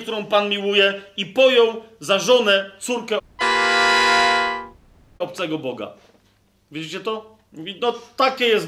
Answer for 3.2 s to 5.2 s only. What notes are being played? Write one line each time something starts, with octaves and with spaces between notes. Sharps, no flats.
A#3 F4 G4 B4 G#5 B5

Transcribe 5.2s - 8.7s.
obcego Boga. Widzicie to? Mówi, no takie jest